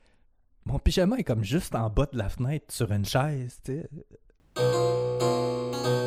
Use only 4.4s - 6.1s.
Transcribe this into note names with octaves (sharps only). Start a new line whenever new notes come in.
B1 B2 F#3 D#4
F4
B1 B2 F#3 F4
C#4
B2 F#3 D#4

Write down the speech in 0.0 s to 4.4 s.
mon pyjama est comme juste en bas de la fenêtre sur une chaise, tu sais.